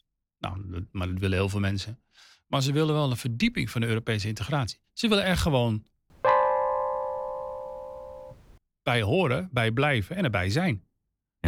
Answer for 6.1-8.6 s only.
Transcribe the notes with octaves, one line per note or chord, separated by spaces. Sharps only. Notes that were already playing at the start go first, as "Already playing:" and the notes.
C5 D5 G#5 A5 B5 C6